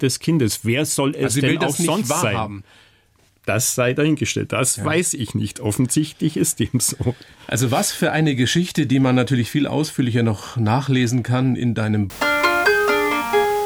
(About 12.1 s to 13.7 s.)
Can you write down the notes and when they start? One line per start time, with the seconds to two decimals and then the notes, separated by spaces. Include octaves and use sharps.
12.21 D4 F6
12.43 F4 F6
12.66 G#4 G6
12.88 D4 F6
13.11 A#3
13.33 G#4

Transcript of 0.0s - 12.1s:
des Kindes. Wer soll es also denn auch sonst sein? Haben. Das sei dahingestellt. Das ja. weiß ich nicht. Offensichtlich ist dem so. Also was für eine Geschichte, die man natürlich viel ausführlicher noch nachlesen kann in deinem